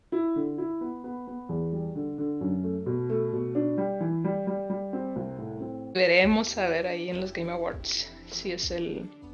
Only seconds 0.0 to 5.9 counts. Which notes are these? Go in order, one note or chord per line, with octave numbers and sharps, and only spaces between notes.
E4
D3
E4
B3
B3
B3
E2
G3
D3
D3
F#2
A3
B2
A3
B2
D4
G3
E3
G3
G3
G3
C4
C2
A2
C4